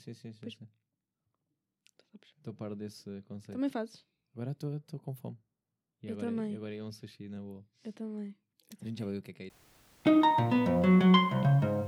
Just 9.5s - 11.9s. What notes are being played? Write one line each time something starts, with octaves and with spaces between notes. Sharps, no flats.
D#4
A#5
A#2
B3
F2
F#3
F#3
C6
C2
C#3
G#2